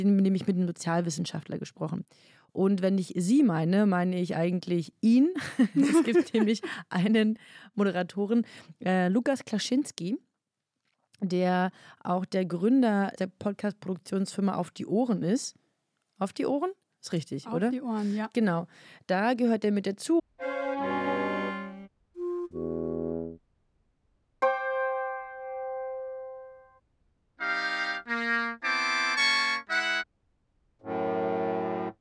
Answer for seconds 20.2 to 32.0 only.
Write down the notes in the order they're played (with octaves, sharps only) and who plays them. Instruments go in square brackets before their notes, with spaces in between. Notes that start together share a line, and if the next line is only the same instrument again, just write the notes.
[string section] C#4 [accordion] C5 F5
[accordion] G2 B2 [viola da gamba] G3 [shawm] F4
[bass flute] F4
[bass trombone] E2 [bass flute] F#4
[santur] C5 G5 D6
[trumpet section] G3 C4 D#4 G4 F5
A#3
B3 C4 E4 C5 A5 D6
A#3 C#4 A5 C#6
G#3 E4 E5 F#5
[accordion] F#2 A2